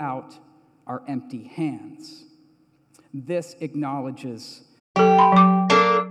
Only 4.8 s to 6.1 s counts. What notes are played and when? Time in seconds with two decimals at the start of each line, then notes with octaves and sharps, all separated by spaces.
4.96 F#3 G4 A4
5.19 B5 C6
5.32 F#3 D6
5.70 A#3 D4 A4